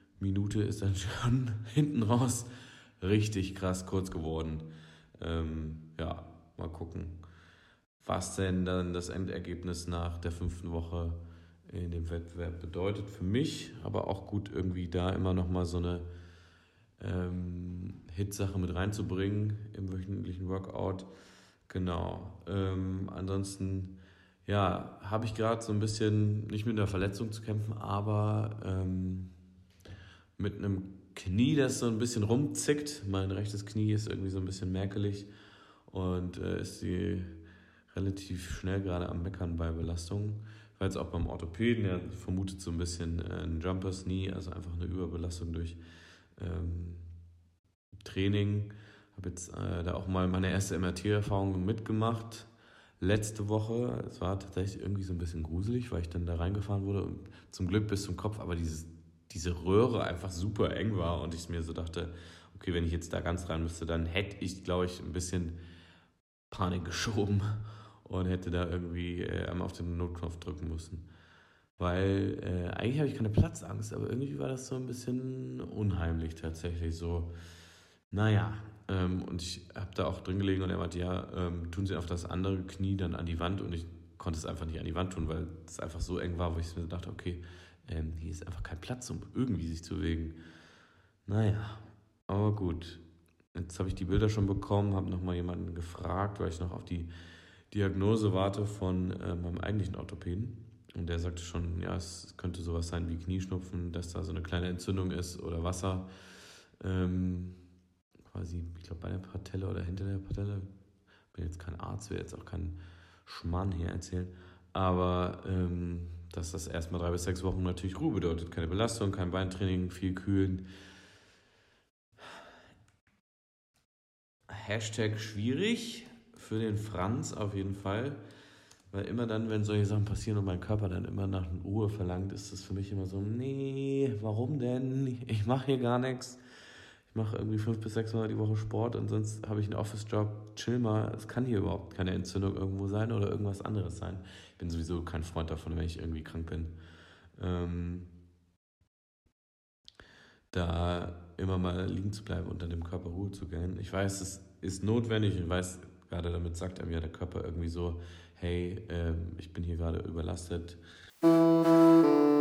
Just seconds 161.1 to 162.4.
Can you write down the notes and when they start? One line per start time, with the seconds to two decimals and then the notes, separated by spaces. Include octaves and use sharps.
161.23 E3 E4
161.64 E3 E4
162.03 D3